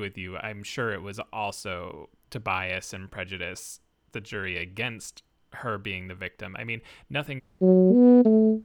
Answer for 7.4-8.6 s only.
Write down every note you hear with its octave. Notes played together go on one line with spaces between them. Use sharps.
F#3
B3
A3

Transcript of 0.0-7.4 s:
with you. I'm sure it was also to bias and prejudice the jury against her being the victim. I mean, nothing